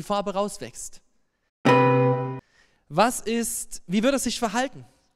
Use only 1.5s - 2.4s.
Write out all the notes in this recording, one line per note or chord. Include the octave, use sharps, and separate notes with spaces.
C3 B4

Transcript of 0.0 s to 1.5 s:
Farbe rauswächst?